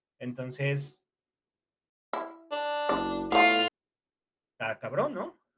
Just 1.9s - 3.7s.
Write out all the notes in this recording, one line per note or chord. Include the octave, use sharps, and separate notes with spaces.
E4
D4
F#1 D5
A2 A3 B3 F4 F5